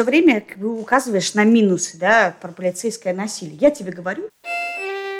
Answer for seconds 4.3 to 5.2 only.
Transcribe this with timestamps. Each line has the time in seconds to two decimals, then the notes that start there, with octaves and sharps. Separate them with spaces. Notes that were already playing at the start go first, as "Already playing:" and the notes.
4.46 F5 E7
4.80 G4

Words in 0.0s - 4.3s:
время как бы указываешь на минусы, да, про полицейское насилие. Я тебе говорю,